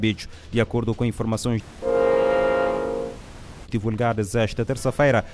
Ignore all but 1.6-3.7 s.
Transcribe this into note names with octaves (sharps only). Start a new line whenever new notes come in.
C#3 E3 F3 A#3 A#4 C5